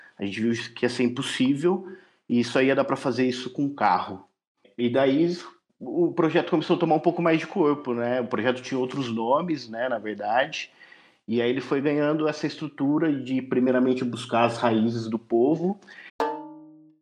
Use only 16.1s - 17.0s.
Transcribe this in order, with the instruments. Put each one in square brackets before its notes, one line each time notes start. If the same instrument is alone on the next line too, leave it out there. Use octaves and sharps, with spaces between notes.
[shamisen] D#3 D4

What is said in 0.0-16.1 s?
a gente viu que ia ser impossível e só ia dar para fazer isso com carro. E daí o projeto começou a tomar um pouco mais de corpo, né? O projeto tinha outros nomes, né, na verdade. E aí ele foi ganhando essa estrutura de primeiramente buscar as raízes do povo